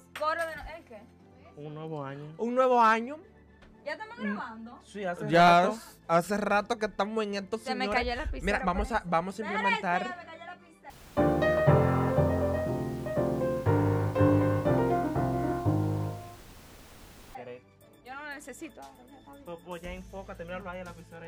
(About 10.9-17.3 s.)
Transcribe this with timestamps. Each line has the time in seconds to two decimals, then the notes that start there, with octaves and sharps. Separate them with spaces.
11.17 D#2 D3 F3 D5
11.42 D#5
11.57 D#5
11.67 F1 F2 C3 D5
12.10 C5
12.16 F1 F2 C3 D5
12.29 D#5
12.41 D5
12.54 D#5
12.66 D2 C3 F3
13.06 D#5
13.16 D2 C3 F3 D5
13.41 C5
13.66 G#1 G2 D3 A#4
14.15 G#1 G2 D3 C5
14.41 C5
14.65 C2 C3 F3 D5
14.78 A#4
14.90 F4
15.03 D#4
15.15 C2 C3 F3 F4
15.32 F4
15.42 D#4
15.48 F4
15.65 G#1 G#2 D#3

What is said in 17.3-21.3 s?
¿Querés? Yo no lo necesito. Pues, pues ya enfócate, míralo ahí en la pizarra.